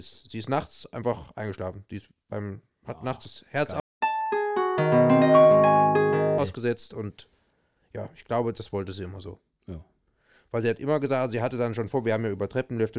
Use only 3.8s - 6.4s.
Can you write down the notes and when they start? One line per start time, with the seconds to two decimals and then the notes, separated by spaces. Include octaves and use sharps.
4.02 A5
4.32 G#4
4.56 F#4
4.78 D#3
4.92 B2
5.09 C4
5.21 D#5
5.34 C#6
5.50 G#2
5.64 G#5
5.95 G#4
6.13 D#3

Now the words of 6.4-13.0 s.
ausgesetzt und ja, ich glaube, das wollte sie immer so. Ja. Weil sie hat immer gesagt, sie hatte dann schon vor, wir haben ja über Treppenlifte